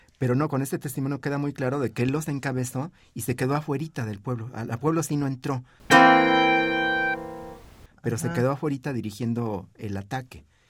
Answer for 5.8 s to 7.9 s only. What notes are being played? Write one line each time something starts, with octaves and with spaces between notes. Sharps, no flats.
E3 A#3 C4 G5